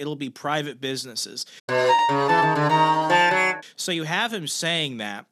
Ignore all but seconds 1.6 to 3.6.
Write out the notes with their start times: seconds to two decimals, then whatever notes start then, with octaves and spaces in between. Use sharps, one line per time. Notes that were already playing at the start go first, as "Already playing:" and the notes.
1.69 B2
1.89 A#5
2.09 C#3
2.29 E3 A5
2.42 D#3
2.56 D3
2.69 D#3 A#5
3.10 F3 A5
3.31 F#3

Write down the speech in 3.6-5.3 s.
So you have him saying that.